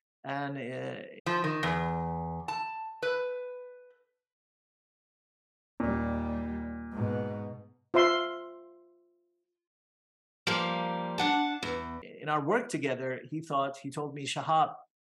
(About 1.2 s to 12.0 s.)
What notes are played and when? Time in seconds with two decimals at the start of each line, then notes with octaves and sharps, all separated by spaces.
1.26 F3
1.44 D#3
1.63 E2
2.48 A5
3.02 B4
5.80 D#2 A#2 G3
6.92 G#2 B2
7.94 F4 C5 E5 C6
10.47 F3 G3 A#3
11.18 D4 F#5 A5
11.63 E2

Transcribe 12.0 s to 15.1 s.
in our work together he thought he told me shahab